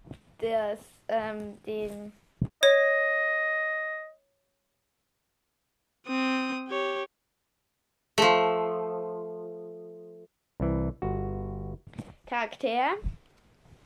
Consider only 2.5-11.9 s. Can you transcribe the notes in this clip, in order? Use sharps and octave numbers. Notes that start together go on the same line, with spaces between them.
C#5 D#5
C4 D#6
G4 C#5
F3 A3
C2 E3
G1 F#4